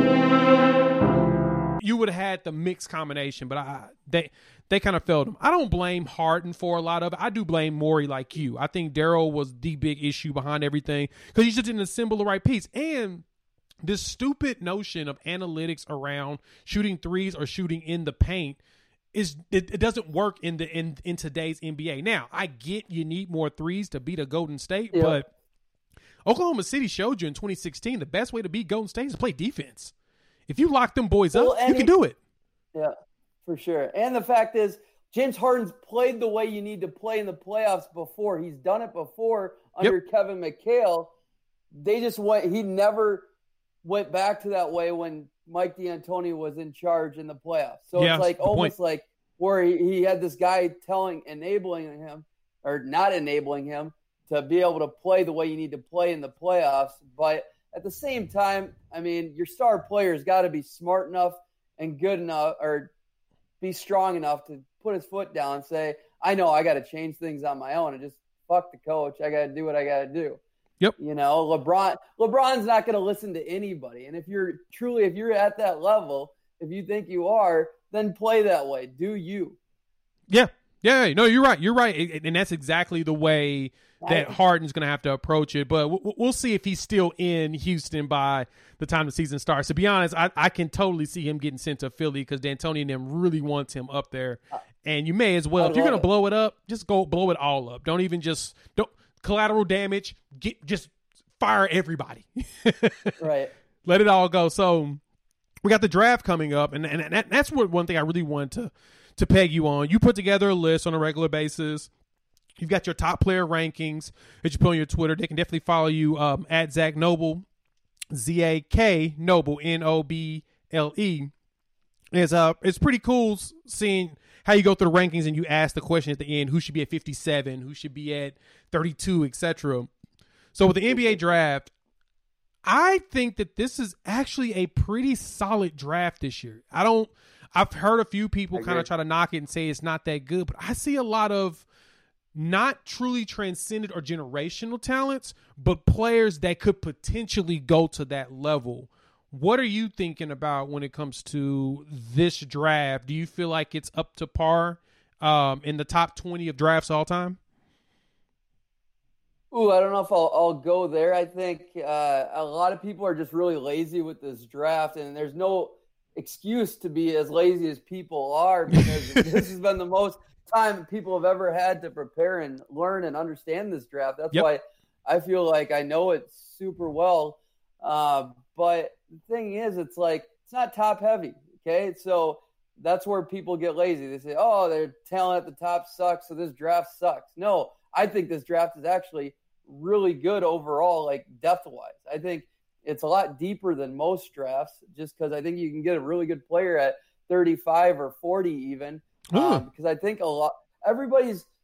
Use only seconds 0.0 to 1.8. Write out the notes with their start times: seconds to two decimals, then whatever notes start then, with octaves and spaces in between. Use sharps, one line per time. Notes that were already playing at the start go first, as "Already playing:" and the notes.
Already playing: C3 E3 G#3 B3 C4 D#4
1.01 C#2 C3 E3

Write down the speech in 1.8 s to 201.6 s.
you would have had the mixed combination, but I they they kind of failed him. I don't blame Harden for a lot of it. I do blame Morey like you. I think Daryl was the big issue behind everything because he just didn't assemble the right piece and this stupid notion of analytics around shooting threes or shooting in the paint is it, it, doesn't work in the in in today's NBA. Now, I get you need more threes to beat a Golden State, yeah. but Oklahoma City showed you in 2016 the best way to beat Golden State is to play defense. If you lock them boys well, up, you can do it. Yeah, for sure. And the fact is, James Harden's played the way you need to play in the playoffs before. He's done it before under yep. Kevin McHale. They just went. He never went back to that way when Mike D'Antoni was in charge in the playoffs. So yeah, it's like almost point. like where he, he had this guy telling, enabling him or not enabling him to be able to play the way you need to play in the playoffs. But at the same time, I mean, your star player's got to be smart enough and good enough or be strong enough to put his foot down and say, I know I got to change things on my own and just fuck the coach. I got to do what I got to do. Yep. You know, LeBron LeBron's not going to listen to anybody. And if you're truly if you're at that level, if you think you are, then play that way. Do you? Yeah. Yeah, no, you're right. You're right, and that's exactly the way that Harden's going to have to approach it. But we'll see if he's still in Houston by the time the season starts. To be honest, I, I can totally see him getting sent to Philly because D'Antoni and them really wants him up there. Uh, and you may as well, if you're going to blow it up, just go blow it all up. Don't even just don't collateral damage. Get just fire everybody. right. Let it all go. So we got the draft coming up, and and that, that's what one thing I really wanted to to peg you on. You put together a list on a regular basis. You've got your top player rankings that you put on your Twitter. They can definitely follow you um, at Zach Noble, Z A K Noble, N O B L E. It's uh, it's pretty cool seeing how you go through the rankings and you ask the question at the end: who should be at 57, who should be at 32, etc. So with the NBA draft, I think that this is actually a pretty solid draft this year. I don't. I've heard a few people kind of try to knock it and say it's not that good, but I see a lot of not truly transcendent or generational talents, but players that could potentially go to that level what are you thinking about when it comes to this draft? Do you feel like it's up to par um, in the top 20 of drafts all time? Ooh, I don't know if I'll, I'll go there. I think uh, a lot of people are just really lazy with this draft, and there's no excuse to be as lazy as people are because this has been the most time people have ever had to prepare and learn and understand this draft. That's yep. why I feel like I know it super well. Uh, but the thing is, it's like it's not top heavy. Okay, so that's where people get lazy. They say, "Oh, their talent at the top sucks, so this draft sucks." No, I think this draft is actually really good overall, like depth wise. I think it's a lot deeper than most drafts, just because I think you can get a really good player at 35 or 40 even. Um, because I think a lot everybody's